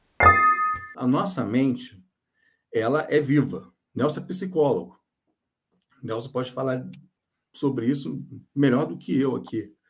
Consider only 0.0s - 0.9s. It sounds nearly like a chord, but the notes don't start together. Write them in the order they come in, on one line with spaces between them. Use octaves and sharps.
C7 A6 D#6